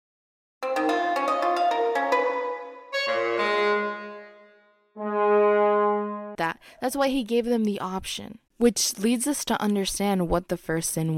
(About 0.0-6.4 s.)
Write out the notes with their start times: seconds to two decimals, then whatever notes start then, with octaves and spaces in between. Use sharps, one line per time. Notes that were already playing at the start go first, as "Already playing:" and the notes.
0.63 C4
0.76 D#3
0.89 F4
1.16 C#4
1.28 D#5
1.42 F4
1.56 F5
1.71 A#4
1.95 C#4
2.12 B4
2.93 C#5
3.08 A#2
3.37 G#3
4.98 G#3